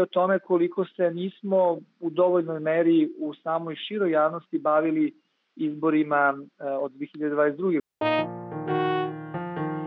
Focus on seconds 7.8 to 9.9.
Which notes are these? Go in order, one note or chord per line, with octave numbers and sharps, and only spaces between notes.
A#2 D#4
F3
D#3
D#3 F#4
F3
D#3